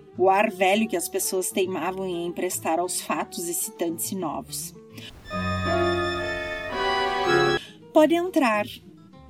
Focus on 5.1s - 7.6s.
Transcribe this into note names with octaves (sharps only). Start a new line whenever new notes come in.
F#2 D#5 A6
C#4 E4 F4
A4 D#5
B3 F#4 G4 C#5 B5
C#3 F3 E6 G#6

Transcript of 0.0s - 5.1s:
o ar velho que as pessoas teimavam em emprestar aos fatos excitantes e novos.